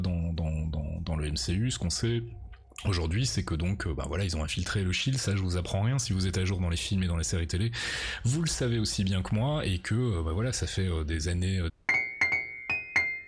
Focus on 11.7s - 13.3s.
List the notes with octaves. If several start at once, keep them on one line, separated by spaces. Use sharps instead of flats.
C7
C#7
C7
C#7
D#7
C7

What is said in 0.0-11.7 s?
dans, dans, le MCU. Ce qu'on sait Aujourd'hui, c'est que donc, bah voilà, ils ont infiltré le Shield. Ça, je vous apprends rien. Si vous êtes à jour dans les films et dans les séries télé, vous le savez aussi bien que moi, et que bah voilà, ça fait des années,